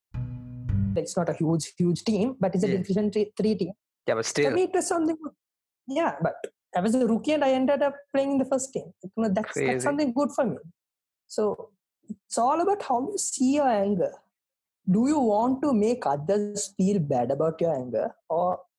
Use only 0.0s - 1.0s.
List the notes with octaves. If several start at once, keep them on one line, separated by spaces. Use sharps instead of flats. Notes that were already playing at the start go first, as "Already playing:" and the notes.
B2
G2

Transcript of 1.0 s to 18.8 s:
Like it's not a huge, huge team, but it's a Yeah. Division Three, three team. Yeah, but still, For me, it was something. Yeah, but I was a rookie and I ended up playing in the first team. You know, that's, Crazy. that's something good for me. So it's all about how you see your anger. Do you want to make others feel bad about your anger, or